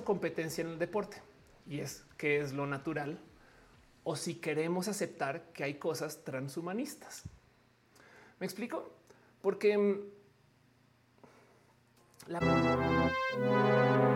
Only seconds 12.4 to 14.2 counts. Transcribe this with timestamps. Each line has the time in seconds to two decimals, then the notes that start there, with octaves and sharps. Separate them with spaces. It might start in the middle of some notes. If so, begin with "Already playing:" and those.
Already playing: E2 C3 E3 E5
12.70 C5
13.31 C3 G#3 B3 B4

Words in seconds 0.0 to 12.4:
competencia en el deporte y es que es lo natural o si queremos aceptar que hay cosas transhumanistas. ¿Me explico? Porque mm, la